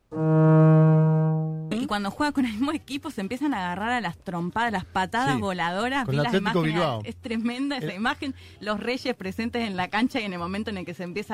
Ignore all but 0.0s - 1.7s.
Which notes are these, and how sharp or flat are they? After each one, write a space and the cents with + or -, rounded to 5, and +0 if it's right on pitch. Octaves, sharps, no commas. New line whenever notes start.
D#3 +20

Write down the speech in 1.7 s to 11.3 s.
Y cuando juega con el mismo equipo se empiezan a agarrar a las trompadas, las patadas voladoras. Con Bilbao. Es tremenda esa eh. imagen. Los reyes presentes en la cancha y en el momento en el que se empieza